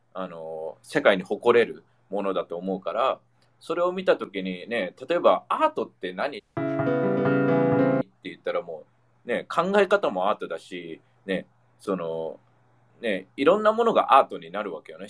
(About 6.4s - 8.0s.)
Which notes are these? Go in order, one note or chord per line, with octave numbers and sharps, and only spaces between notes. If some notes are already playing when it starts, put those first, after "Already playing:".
C#3 E4
C#3
B3
G3
B3
C#3
E3 B3
C#3
C4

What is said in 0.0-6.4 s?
あの、世界に誇れるものだと思うから、それを見たときにね、例えばアートって何？